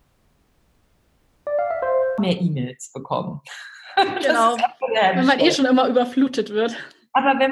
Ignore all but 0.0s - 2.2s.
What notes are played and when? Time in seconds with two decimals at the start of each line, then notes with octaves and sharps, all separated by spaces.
1.47 D5
1.59 F5
1.71 E5
1.82 C5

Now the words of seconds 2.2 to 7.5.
mehr E-Mails bekommen. Genau. wenn man eh schon immer überflutet wird. Aber wenn